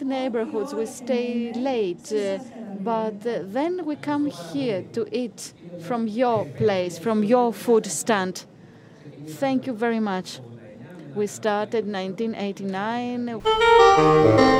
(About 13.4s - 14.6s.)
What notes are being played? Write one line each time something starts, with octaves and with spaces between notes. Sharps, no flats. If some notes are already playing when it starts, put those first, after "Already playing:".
A4
A#4
G4
D#3
A2
C4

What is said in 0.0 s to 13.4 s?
neighborhoods. We stay late, uh, but uh, then we come here to eat from your place, from your food stand. Thank you very much. We started 1989.